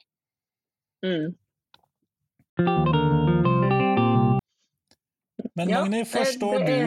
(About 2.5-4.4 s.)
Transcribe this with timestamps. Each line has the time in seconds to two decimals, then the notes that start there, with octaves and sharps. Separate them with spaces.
2.59 F3
2.67 G4
2.76 D#2
2.86 C5
2.93 D3 A#4
3.11 D#2
3.27 F3
3.45 C2 C5
3.62 G3
3.71 G4
3.80 C4
3.97 A#2 G4
4.14 C2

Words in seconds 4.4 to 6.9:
Men ja, Magni, forstår er...